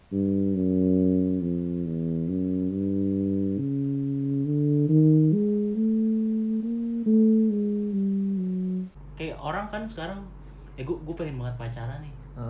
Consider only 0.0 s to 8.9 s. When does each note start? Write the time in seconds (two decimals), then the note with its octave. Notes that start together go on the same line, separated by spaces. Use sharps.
0.11 G2
0.55 F#2
1.41 F2
1.85 E2
2.28 F#2
2.72 G2
3.59 C#3
4.45 D3
4.89 D#3
5.33 G#3
5.75 A3
6.63 A#3
7.06 A3
7.50 G#3
7.93 G3
8.37 F#3